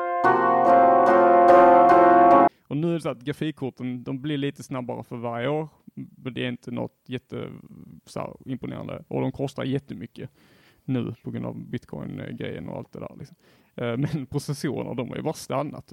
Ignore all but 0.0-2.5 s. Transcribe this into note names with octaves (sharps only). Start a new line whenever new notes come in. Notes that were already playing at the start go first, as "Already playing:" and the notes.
Already playing: F4 C5
C3 F3 A#3 F#4
A2 F3 C4 F4
A2 F3 C4 F4 F#4
A2 F3 C4 F4
A2 F3 C4 F4 F#4
C#3 A3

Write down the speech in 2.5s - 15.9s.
Och nu är det så att grafikkorten, de blir lite snabbare för varje år, men det är inte något jätte så här, imponerande och de kostar jättemycket nu på grund av bitcoin-grejen och allt det där. Liksom. Eh, men processorerna, de har ju bara stannat.